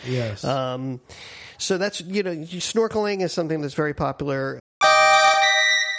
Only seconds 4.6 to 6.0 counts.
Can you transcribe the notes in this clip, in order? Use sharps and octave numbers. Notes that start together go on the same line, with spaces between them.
D#5 G5 D6
A#6 B6